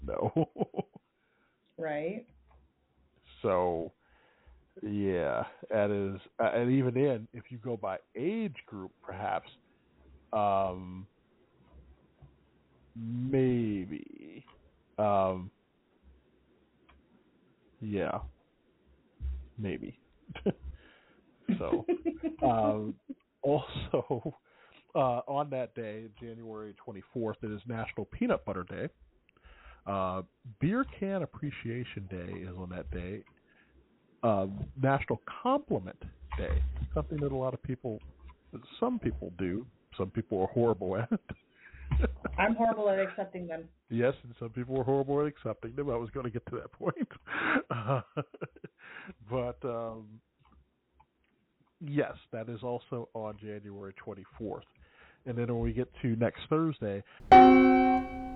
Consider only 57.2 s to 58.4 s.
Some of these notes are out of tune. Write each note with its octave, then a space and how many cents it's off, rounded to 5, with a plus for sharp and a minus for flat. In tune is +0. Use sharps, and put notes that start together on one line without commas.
C4 +0 F#4 -10 F#5 +35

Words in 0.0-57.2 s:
know. right? so, Yeah, that is, uh, and even in if you go by age group, perhaps, um, maybe, um, yeah, maybe. so, um, also uh, on that day, January twenty fourth, it is National Peanut Butter Day. Uh, Beer Can Appreciation Day is on that day, uh, National Compliment Day, something that a lot of people, some people do, some people are horrible at. I'm horrible at accepting them. Yes, and some people are horrible at accepting them. I was going to get to that point. Uh, but um, yes, that is also on January 24th. And then when we get to next Thursday,